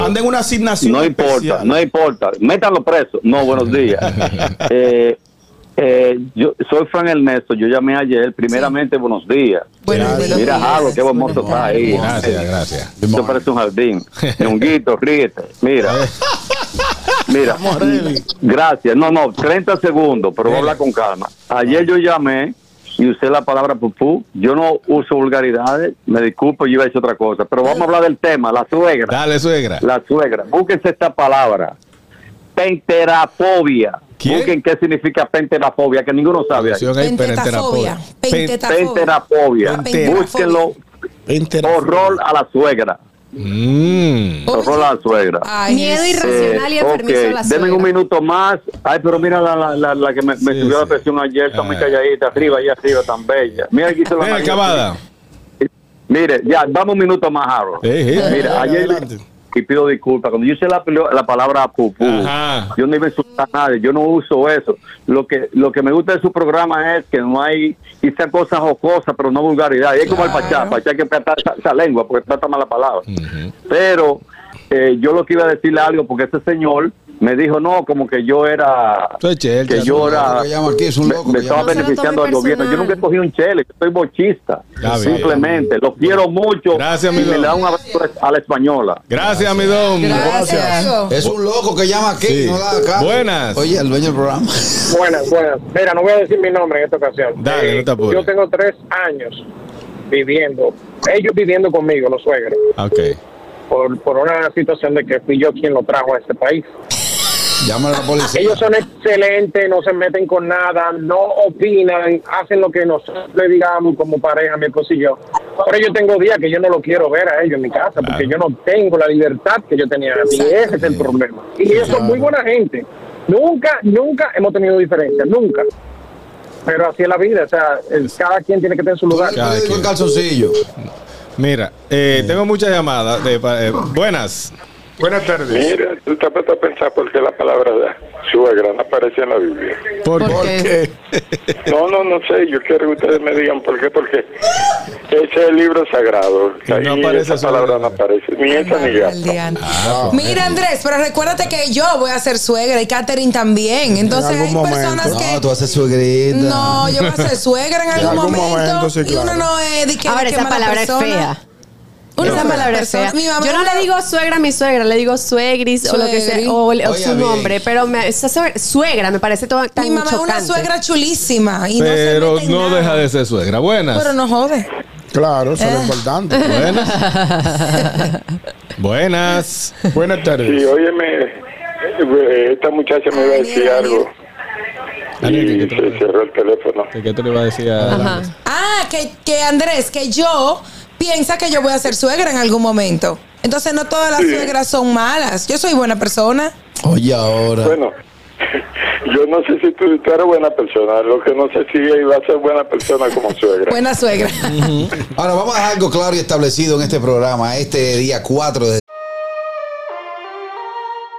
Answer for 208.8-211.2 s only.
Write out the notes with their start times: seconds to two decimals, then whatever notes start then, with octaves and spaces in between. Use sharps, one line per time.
208.92 D#5
209.58 D5
209.91 F4
210.24 G4
210.57 A#4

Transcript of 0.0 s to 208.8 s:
Anda en una asignación No importa, especial. no importa. Métanlo preso. No, buenos días. Eh, eh, yo soy Fran Ernesto. Yo llamé ayer. Primeramente, buenos días. Bueno, Mira. Jalo, qué hermoso está ahí. Gracias, gracias. Esto parece un jardín. Ñonguito, ríete. Mira. Mira, gracias. No, no, 30 segundos, pero voy a hablar con calma. Ayer yo llamé y usé la palabra pupú. Yo no uso vulgaridades, me disculpo, yo iba a decir otra cosa. Pero vamos a hablar del tema, la suegra. Dale, suegra. La suegra. Búsquense esta palabra. Penterafobia. ¿Quién? Busquen qué significa penterafobia, que ninguno sabe. penterapia. Pentetafobia. Penterafobia. Penterafobia. Búsquenlo. Penterafobia. Horror a la suegra. Mm. A la suegra. Ay, Miedo irracional y Eh, enfermizo a ok, la denme un suegra. minuto más. Ay, pero mira la, la, la, la que me, me Sí, subió la presión ayer, está muy Ay. calladita, arriba, allá arriba, tan bella. Mira, aquí se María. acabada. Mire, ya, dame un minuto más, Harold. Mira, ayer, Adelante. Y pido disculpas, cuando yo usé la, la palabra pupú, Ajá. yo no iba a insultar a nadie, yo no uso eso. Lo que lo que me gusta de su programa es que no hay, quizá cosas jocosas, pero no vulgaridad. Y es como el pachá, pachá que tratar esa, lengua, porque trata mala palabra. Pero eh, yo lo que iba a decirle algo, porque ese señor me dijo, no, como que yo era, chelcha, que yo era, loco que llama aquí, es un me- loco me, que estaba beneficiando al gobierno. Yo nunca he cogido un chele, soy bochista. Ya. Simplemente, los quiero mucho. Gracias, y mi me don. le da un abrazo a la española. Gracias, mi don. Gracias. Es un loco que llama aquí Sí. no da caso. Buenas. Oye, el dueño del programa. Buenas, buenas. Mira, no voy a decir mi nombre en esta ocasión. Dale, no te apures. Yo tengo tres años viviendo, ellos viviendo conmigo, los suegros, Ok. por, por una situación de que fui yo quien lo trajo a este país. Llámale a la policía. Ellos son excelentes, no se meten con nada, no opinan, hacen lo que nosotros le digamos como pareja, mi esposo y yo. Pero yo tengo días que yo no lo quiero ver a ellos en mi casa, porque yo no tengo la libertad que yo tenía. Y ese es el problema. Y ellos son muy buena gente. Nunca, nunca hemos tenido diferencias, nunca. Pero así es la vida, o sea, el- cada quien tiene que tener su lugar. Cada quien. calzoncillo. Mira, eh, tengo muchas llamadas. De, eh, buenas. Buenas tardes. Mira, tú te a pensar por qué la palabra suegra no aparece en la Biblia. ¿Por, ¿Por qué? No, no, no sé. Yo quiero que ustedes me digan por qué. Porque ese es el libro sagrado. Y no Ahí aparece esa palabra no aparece. Ni esa ni Al gata. diante. Mira, Andrés, pero recuérdate que yo voy a ser suegra y Catherine también. Entonces En hay personas momento. que. No, tú haces suegrita. No, yo voy a ser suegra en algún, algún momento, momento, sí, Y uno claro. no es de que Ahora, esa palabra es persona. fea. Esa mala palabra es fea. Yo no una- le digo suegra a mi suegra, le digo suegris o lo que sea, o, su bien. nombre, pero me, esa suegra, me parece todo tan Mi mamá es una suegra chulísima. Y no se Pero no nada. deja de ser suegra. Buenas. Pero no jode. Claro, eso es lo Eh. importante. Buenas. Buenas. Buenas tardes. Sí, óyeme, eh, esta muchacha me iba a decir algo. Y ¿qué te- se cerró el teléfono. ¿Qué te le iba a decir a Ajá. Ah, que, que Andrés, que yo piensa que yo voy a ser suegra en algún momento. Entonces no todas las Sí. suegras son malas. Yo soy buena persona. Oye, ahora. Bueno, yo no sé si tú, tú eres buena persona. Lo que no sé si iba a ser buena persona como suegra. Buena suegra. Ahora vamos a dejar algo claro y establecido en este programa, este día 4 de